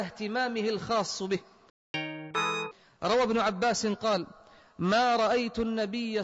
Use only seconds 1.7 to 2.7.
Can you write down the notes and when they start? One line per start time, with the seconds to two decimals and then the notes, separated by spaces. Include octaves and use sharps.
1.94 D#3 C#5 G5 A#5
2.35 E3 G#3 A4 B4 D#6